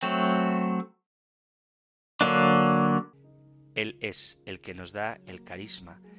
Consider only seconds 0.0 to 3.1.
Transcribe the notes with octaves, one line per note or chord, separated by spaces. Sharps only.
F#3 A3 C4
D3 F#3 A#3 D4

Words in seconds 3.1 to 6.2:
Él es el que nos da el carisma